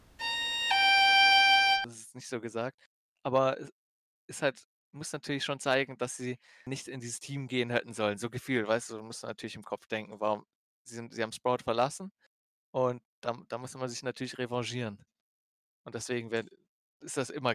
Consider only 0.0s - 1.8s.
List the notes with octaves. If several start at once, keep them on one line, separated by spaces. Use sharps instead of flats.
A#5
G5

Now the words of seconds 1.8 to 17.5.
das ist nicht so gesagt. Aber es ist halt muss natürlich schon zeigen, dass sie nicht in dieses Team gehen hätten sollen. So gefühlt, weißt du, du musst natürlich im Kopf denken, warum sie, sie haben Sprout verlassen und da, da muss man sich natürlich revanchieren. Und deswegen wär, ist das immer